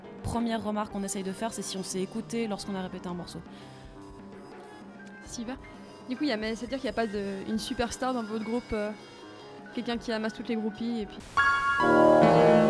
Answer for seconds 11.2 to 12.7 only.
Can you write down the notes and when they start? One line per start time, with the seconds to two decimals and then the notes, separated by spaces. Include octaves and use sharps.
11.37 C#6 F6 G#6
11.80 D#2 A#2 B5
12.22 E3 A3